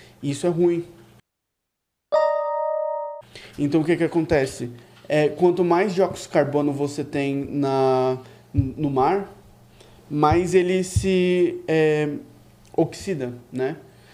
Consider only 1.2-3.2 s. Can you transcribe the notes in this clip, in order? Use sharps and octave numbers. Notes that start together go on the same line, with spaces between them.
D5 D#5 A#5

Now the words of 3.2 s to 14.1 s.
Então, o que, que acontece? É, quanto mais dióxido de carbono você tem na, no mar, mais ele se é, oxida, né?